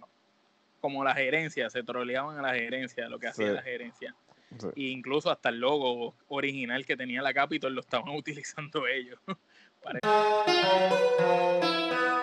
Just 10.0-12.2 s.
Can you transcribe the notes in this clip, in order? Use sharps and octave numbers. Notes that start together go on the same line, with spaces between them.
G#3
F4
F#3
B4
F3
E4
B3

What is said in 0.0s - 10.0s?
¿no? como la gerencia, se troleaban a la gerencia, lo que hacía Sí. la gerencia. Sí. E incluso hasta el logo original que tenía la Capitol lo estaban utilizando ellos para